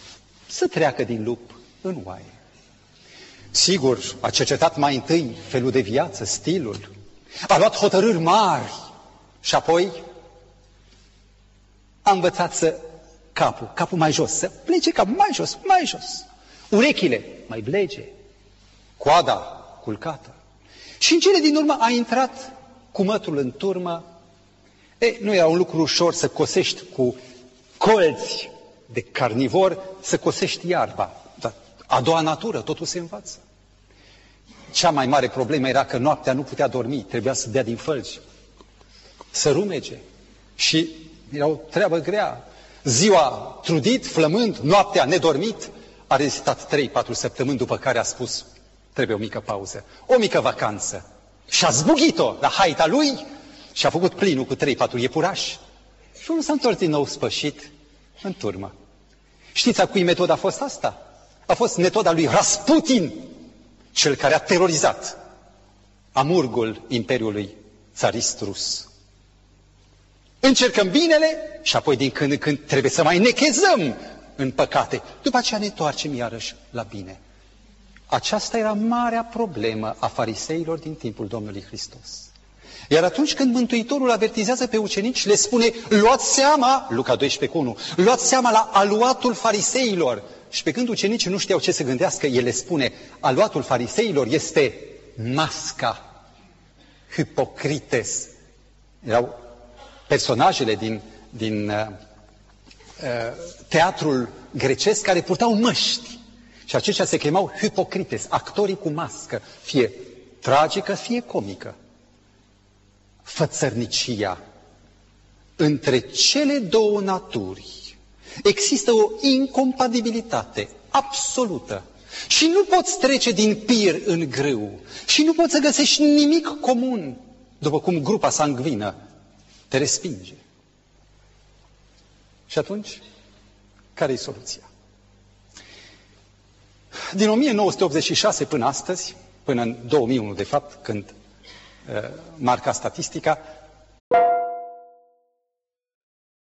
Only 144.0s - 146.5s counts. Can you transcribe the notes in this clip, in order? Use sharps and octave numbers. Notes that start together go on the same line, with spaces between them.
B4 F5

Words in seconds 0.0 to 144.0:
să treacă din lup în oaie. Sigur, a cercetat mai întâi felul de viață, stilul, a luat hotărâri mari și apoi a învățat să capul, capul mai jos, să plece capul mai jos, mai jos. Urechile mai blege, coada culcată. Și în cele din urmă a intrat cu mătul în turmă. E, nu era un lucru ușor să cosești cu colți de carnivor, să cosești iarba. Dar a doua natură, totul se învață. Cea mai mare problemă era că noaptea nu putea dormi, trebuia să dea din fălci, să rumege. Și era o treabă grea. Ziua trudit, flămând, noaptea nedormit, a rezistat 3-4 săptămâni după care a spus, trebuie o mică pauză, o mică vacanță. Și a zbugit-o la haita lui și a făcut plinul cu 3-4 iepurași. Și unul s-a întors din nou spășit în turmă. Știți a cui metoda a fost asta? A fost metoda lui Rasputin, cel care a terorizat amurgul Imperiului țarist rus. Încercăm binele și apoi din când în când trebuie să mai nechezăm în păcate. După aceea ne întoarcem iarăși la bine. Aceasta era marea problemă a fariseilor din timpul Domnului Hristos. Iar atunci când Mântuitorul avertizează pe ucenici, le spune, luați seama, Luca 12 cu 1, luați seama la aluatul fariseilor. Și pe când ucenicii nu știau ce să gândească, el le spune, aluatul fariseilor este masca, hipocrites. Erau personajele din, din uh, teatrul grecesc care purtau măști. Și aceștia se chemau hipocrites, actorii cu mască, fie tragică, fie comică. Fățărnicia între cele două naturi există o incompatibilitate absolută. Și nu poți trece din pir în grâu. Și nu poți să găsești nimic comun, după cum grupa sangvină te respinge. Și atunci, care e soluția? Din 1986 până astăzi, până în 2001 de fapt, când uh, marca statistica,